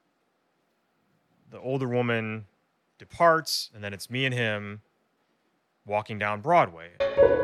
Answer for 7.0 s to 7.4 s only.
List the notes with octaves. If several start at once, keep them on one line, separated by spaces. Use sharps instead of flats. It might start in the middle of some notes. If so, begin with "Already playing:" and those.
Already playing: C#5
C#5
B4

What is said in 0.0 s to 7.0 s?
The older woman departs, and then it's me and him walking down Broadway.